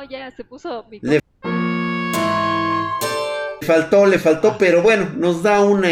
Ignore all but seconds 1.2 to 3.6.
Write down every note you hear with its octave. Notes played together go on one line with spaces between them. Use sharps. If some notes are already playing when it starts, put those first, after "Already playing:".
F3 A#3 C#5
G#2 E3 E4 G#4 C6
G4 A4 C5 D5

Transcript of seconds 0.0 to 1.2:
ya se puso. le